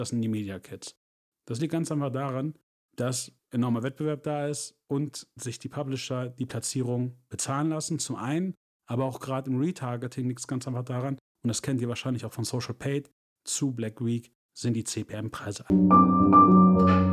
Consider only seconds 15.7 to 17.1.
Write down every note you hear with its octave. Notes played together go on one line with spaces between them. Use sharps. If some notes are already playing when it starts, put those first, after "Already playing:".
Already playing: G2 F#3
C4 D6
G2
D6
F#3
F#2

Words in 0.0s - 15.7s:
das sind die Media Kits. Das liegt ganz einfach daran, dass enormer Wettbewerb da ist und sich die Publisher die Platzierung bezahlen lassen. Zum einen, aber auch gerade im Retargeting liegt es ganz einfach daran, und das kennt ihr wahrscheinlich auch von Social Paid, zu Black Week sind die CPM-Preise